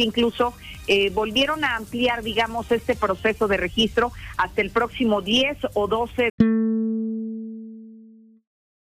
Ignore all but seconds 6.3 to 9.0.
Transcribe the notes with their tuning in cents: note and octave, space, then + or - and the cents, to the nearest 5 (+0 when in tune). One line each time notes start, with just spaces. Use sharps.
A3 +20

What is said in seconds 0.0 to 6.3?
incluso eh, volvieron a ampliar, digamos, este proceso de registro hasta el próximo 10 o 12